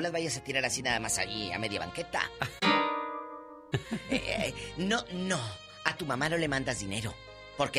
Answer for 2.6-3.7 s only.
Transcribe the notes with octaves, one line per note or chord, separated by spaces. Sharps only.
D4 D#4 A#4 B4 C#5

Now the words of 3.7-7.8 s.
Eh, eh, no, no. A tu mamá no le mandas dinero. Porque